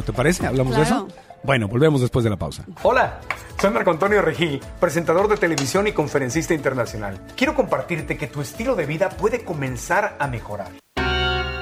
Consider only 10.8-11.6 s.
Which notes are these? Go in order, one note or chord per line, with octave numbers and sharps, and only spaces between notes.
C#2 C3 G#3 F#4 F6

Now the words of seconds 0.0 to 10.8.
¿Te parece? ¿Hablamos de eso? Bueno, volvemos después de la pausa. Hola, soy Marco Antonio Regil, presentador de televisión y conferencista internacional. Quiero compartirte que tu estilo de vida puede comenzar a mejorar.